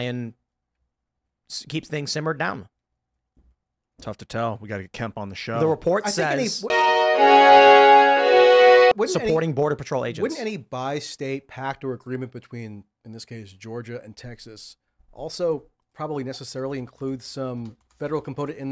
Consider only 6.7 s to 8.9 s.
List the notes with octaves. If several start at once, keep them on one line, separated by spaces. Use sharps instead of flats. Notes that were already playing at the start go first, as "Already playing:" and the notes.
Already playing: F#4 A#4 D#5
C#4 G#4 C#5 F#5
F#4 B4 D#5 F#5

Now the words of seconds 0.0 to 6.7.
and keep things simmered down. Tough to tell. We got to get Kemp on the show. The report I think any- says